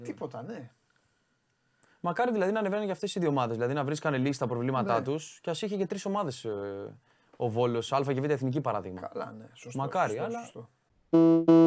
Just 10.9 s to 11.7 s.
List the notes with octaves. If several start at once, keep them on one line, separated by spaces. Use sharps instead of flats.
E3
E3